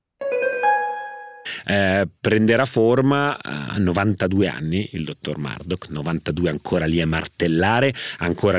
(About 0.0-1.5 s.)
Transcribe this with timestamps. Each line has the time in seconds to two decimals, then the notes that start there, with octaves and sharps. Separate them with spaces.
0.21 C#5
0.32 B4
0.42 C5
0.53 B4
0.63 G#5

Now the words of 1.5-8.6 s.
eh, prenderà forma, a 92 anni il dottor Murdoch, 92 ancora lì a martellare, ancora